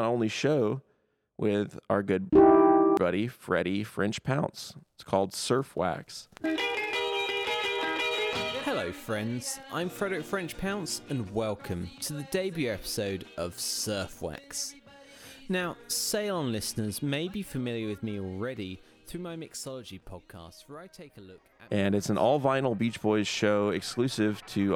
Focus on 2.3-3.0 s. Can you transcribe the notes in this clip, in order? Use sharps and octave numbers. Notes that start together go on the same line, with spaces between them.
D#4 E4 G4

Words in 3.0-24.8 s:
buddy Freddie French Pounce. It's called Surf Wax. Hello, friends. I'm Frederick French Pounce, and welcome to the debut episode of Surf Wax. Now, Sail On listeners may be familiar with me already through my Mixology podcast, where I take a look at. and it's an all vinyl Beach Boys show exclusive to